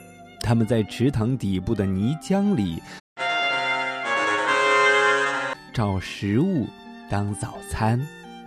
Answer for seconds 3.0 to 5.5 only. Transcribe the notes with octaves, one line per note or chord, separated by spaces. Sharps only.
C3 F5
D#3
C#3
C3
A#2 C#5
G#2
G#2
C3
C#3 C5
C#3
C3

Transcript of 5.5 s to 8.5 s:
找食物当早餐，